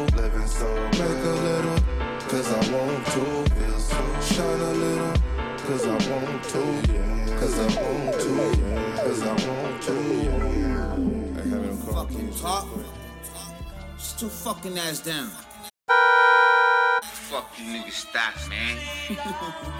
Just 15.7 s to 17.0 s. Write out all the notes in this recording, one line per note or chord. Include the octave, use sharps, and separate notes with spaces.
A#4 B4 G5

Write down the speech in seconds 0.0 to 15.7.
Living so Make a little, cause I want to. Feel so Shine a little, cause I want to. yeah. Cause I want to. yeah. Cause I want to. I have them call Fucking talk. Just two fucking ass down.